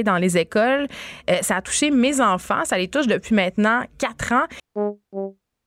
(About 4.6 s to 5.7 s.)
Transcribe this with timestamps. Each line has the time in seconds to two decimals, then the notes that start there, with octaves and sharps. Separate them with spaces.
4.76 G#3
5.14 G3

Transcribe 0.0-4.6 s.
dans les écoles. Euh, ça a touché mes enfants, ça les touche depuis maintenant quatre ans,